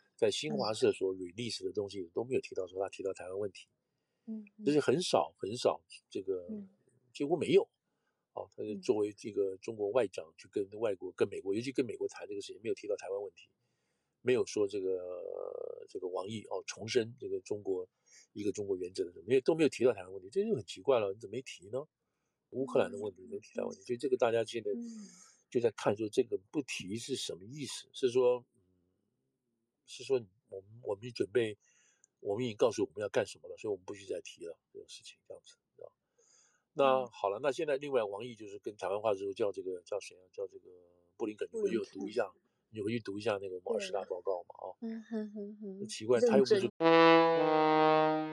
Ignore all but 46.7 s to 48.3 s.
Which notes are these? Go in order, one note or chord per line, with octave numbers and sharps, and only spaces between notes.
E3
D#3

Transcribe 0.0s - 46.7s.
在新华社所 release 的东西都没有提到说他提到台湾问题，嗯，就是很少很少，这个几乎没有。哦，他就作为这个中国外长去跟外国跟美国，尤其跟美国谈这个事情，没有提到台湾问题。没有说这个这个王毅哦，重申这个中国一个中国原则的什么，没有都没有提到台湾问题，这就很奇怪了。你怎么没提呢？乌克兰的问题没提到问题，所以这个大家现在就在看说这个不提是什么意思？是说，嗯，是说我们我们准备，我们已经告诉我们要干什么了，所以我们不许再提了这个事情，这样子，知道？那好了，那现在另外王毅就是跟台湾话之后叫这个叫谁啊？叫这个布林肯，你回去读一下。你回去读一下那个我们二十大报告嘛，啊，嗯哼哼哼，奇怪，他又不是，